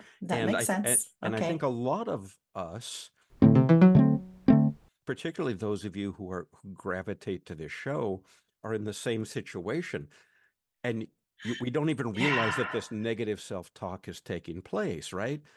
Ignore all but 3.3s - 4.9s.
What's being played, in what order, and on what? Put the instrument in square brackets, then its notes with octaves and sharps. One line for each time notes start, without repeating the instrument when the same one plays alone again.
[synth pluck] A2 [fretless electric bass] D3 A3 C4
[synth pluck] C3
E3
F#3
[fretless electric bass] D3 A3 C4
D3 A3 C4